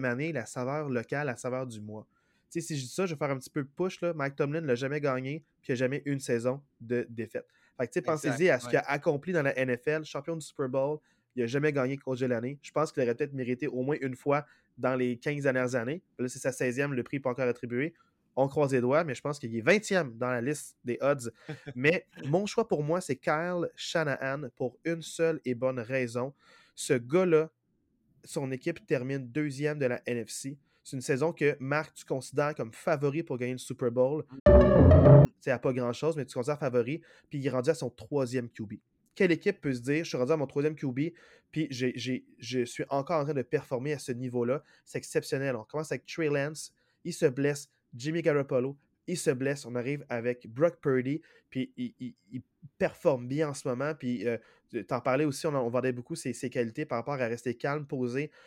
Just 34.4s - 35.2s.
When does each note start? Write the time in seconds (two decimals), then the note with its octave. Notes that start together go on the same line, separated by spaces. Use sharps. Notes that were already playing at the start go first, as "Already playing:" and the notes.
34.46 C2 B2 D5
34.61 C#5
34.76 F2 D3 F3
34.91 D#5
35.05 C#3 E3 D5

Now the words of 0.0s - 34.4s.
année, la saveur locale, la saveur du mois. Tu sais, si je dis ça, je vais faire un petit peu push, là. Mike Tomlin l'a jamais gagné, puis il n'a jamais une saison de défaite. Fait que, tu sais, pensez-y à ce qu'il a accompli dans la NFL, champion du Super Bowl, il n'a jamais gagné coach de l'année. Je pense qu'il aurait peut-être mérité au moins une fois dans les 15 dernières années. Là, c'est sa 16e, le prix n'est pas encore attribué. On croise les doigts, mais je pense qu'il est 20e dans la liste des odds. mais mon choix pour moi, c'est Kyle Shanahan pour une seule et bonne raison. Ce gars-là, son équipe termine deuxième de la NFC. C'est une saison que Marc, tu considères comme favori pour gagner le Super Bowl.